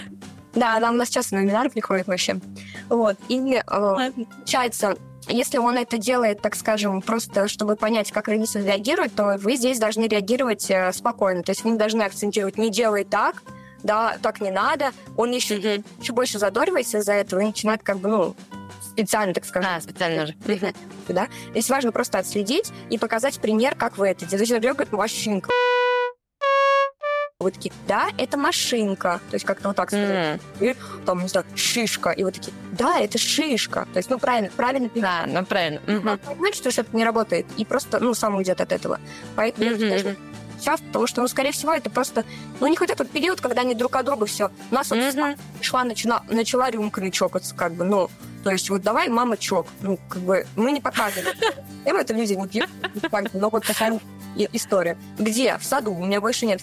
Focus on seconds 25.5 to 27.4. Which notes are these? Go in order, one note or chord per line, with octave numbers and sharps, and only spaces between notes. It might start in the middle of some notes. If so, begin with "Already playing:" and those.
Already playing: B4
C#5
D5